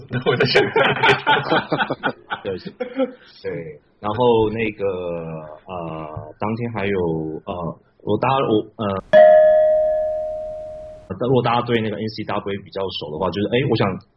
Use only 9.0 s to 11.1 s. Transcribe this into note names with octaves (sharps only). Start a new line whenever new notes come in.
D#5 F5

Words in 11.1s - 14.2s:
如果大家对那个 NCAA 比较熟的话，就是哎，我想